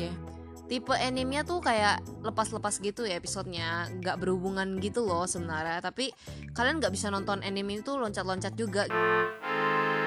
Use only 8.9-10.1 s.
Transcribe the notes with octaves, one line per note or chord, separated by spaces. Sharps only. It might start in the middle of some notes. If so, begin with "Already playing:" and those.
Already playing: A2 F3 A3
D#3 G#3 C4 F4 A4